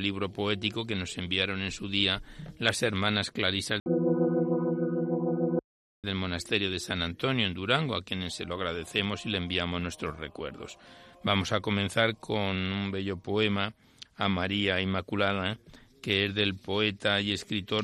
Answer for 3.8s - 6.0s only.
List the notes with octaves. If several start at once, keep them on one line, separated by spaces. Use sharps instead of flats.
E3 F3 B3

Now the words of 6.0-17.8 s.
del monasterio de San Antonio en Durango, a quienes se lo agradecemos y le enviamos nuestros recuerdos. Vamos a comenzar con un bello poema a María Inmaculada, que es del poeta y escritor